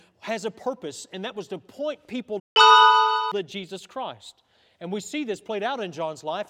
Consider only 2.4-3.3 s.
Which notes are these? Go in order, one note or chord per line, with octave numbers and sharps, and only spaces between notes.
A4 A5 B5 D#6 F#6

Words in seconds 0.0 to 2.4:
has a purpose, and that was to point people